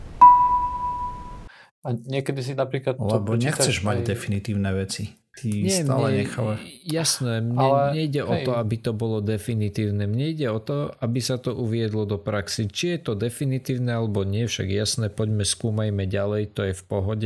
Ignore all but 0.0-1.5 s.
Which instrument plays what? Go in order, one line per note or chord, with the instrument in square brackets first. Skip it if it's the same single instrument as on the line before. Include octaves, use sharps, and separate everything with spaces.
[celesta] B5